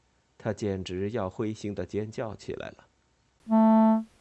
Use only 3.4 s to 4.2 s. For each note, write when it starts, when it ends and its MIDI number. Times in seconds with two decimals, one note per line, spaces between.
3.49 3.96 57